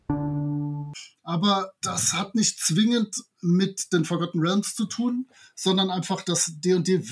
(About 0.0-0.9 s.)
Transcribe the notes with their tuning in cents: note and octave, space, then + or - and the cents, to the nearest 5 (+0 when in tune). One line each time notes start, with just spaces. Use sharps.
D3 +0 D4 -15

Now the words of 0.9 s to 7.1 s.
Aber das hat nicht zwingend mit den Forgotten Realms zu tun, sondern einfach, dass D&D